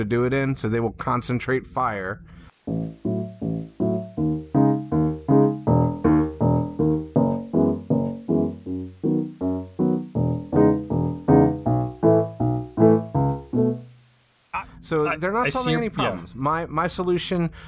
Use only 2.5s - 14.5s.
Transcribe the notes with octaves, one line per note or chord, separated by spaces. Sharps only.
A1
A2 F#3
A1
A2 F#3
D#2
C#3 G#3 D#4
D#2
C#3 G#3 D#4
E1
D#2 D#3
E1
D#2 D#3
F#1
F#2 E3 G#3 B3
F#1
F#2 E3 G#3 B3
F#2
D#3 F#3 B3
F#2
D#3 F#3 B3
E1
E2 C#3 G#3 D#4
E1
E2 C#3 G#3 D#4
B1
A2 E3 A3
B1
A2 E3 A3
C#2
B2 A3